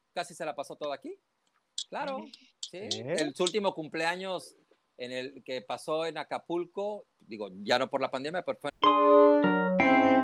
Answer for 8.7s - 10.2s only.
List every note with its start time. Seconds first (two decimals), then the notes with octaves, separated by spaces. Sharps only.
8.84 D4 G#4 C6 D#6
9.44 F#3 A#4
9.80 G#2 C4 C#4 E4 G5 C7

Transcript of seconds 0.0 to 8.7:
casi se la pasó todo aquí. Claro. Sí. El, su último cumpleaños en el que pasó en Acapulco, digo, ya no por la pandemia, pero fue